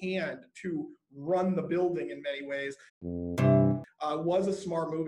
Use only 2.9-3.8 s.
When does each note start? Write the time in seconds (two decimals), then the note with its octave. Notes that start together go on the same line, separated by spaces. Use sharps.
3.02 F2
3.38 G2 C3 E3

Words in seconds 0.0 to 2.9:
hand to run the building in many ways